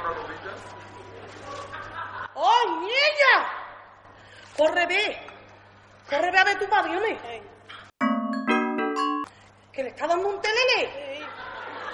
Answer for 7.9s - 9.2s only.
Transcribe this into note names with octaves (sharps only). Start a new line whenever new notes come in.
A3 A#3 C4 C#6
G#6
A#3 D4 F#4 A#4 D#6
D4 A4
C6 C#6 G#6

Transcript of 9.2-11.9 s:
Que le está dando un telele.